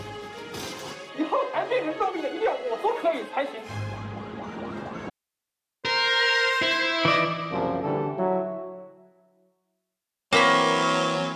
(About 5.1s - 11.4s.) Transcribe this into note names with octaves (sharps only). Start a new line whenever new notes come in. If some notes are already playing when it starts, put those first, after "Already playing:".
A#4 C5
E4
E3 D5 D#5
C2 F#2 A#2 C#3 F3
A#1 D3 E3 G3 A4
F#3 E4
E3 F#3 A#3 C4 B5 C#6